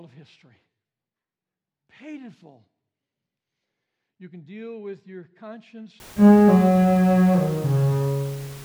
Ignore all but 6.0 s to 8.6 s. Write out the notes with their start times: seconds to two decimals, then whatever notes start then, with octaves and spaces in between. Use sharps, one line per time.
6.18 G#3
6.48 F#3
7.36 D#3
7.66 C#3